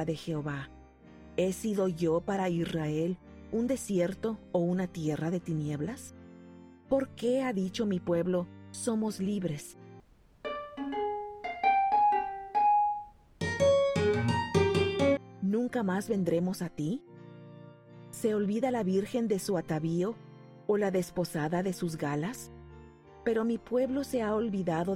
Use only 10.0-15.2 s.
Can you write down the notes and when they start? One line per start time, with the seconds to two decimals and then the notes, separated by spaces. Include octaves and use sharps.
10.45 D5
10.77 C#4
10.92 G#4
11.44 F5
11.63 G5
11.92 G#5
12.12 G4
12.55 G#5
13.41 A#4
13.60 C#5
13.96 G#3
14.13 A#2
14.28 A#5
14.54 G4
14.75 G4
14.99 C#4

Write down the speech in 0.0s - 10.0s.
de Jehová. ¿He sido yo para Israel un desierto o una tierra de tinieblas? ¿Por qué ha dicho mi pueblo, somos libres?